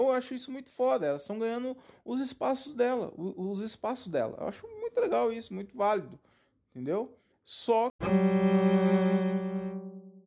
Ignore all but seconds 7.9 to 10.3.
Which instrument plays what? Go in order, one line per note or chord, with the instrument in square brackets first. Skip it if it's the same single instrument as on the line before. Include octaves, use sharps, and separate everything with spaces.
[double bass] F#3 G3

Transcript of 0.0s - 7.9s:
eu acho isso muito foda. Elas estão ganhando os espaços dela, os espaços dela. Eu acho muito legal isso, muito válido, entendeu? Só